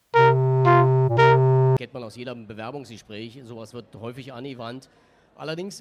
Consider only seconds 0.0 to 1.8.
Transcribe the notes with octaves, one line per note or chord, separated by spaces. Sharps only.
C3 A#4
F4
A#2
C3 A#4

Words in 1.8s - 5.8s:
kennt man aus jedem Bewerbungsgespräch, sowas wird häufig angewandt. Allerdings